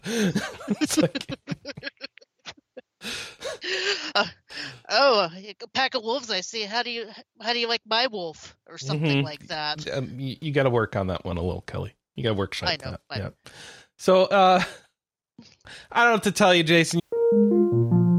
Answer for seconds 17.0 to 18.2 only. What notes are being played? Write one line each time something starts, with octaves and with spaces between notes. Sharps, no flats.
A#4
G#3
F4
A#2
F3